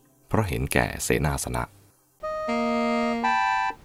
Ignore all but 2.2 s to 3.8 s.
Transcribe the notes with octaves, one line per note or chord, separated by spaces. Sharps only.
D#5
A#3
G5 A5 B5